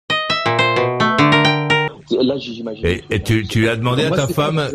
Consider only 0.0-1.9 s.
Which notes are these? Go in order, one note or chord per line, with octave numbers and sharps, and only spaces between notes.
D#5
E5
A#2
C5
B2
A3
D3
A#4
G5
A#4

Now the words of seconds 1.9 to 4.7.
Là, j'imagine. Et, et tu, tu as demandé à ta femme.